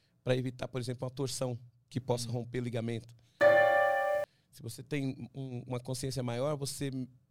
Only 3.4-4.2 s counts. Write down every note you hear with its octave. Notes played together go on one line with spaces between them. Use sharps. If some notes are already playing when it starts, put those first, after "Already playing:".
C#5 D5 F5 G5 A6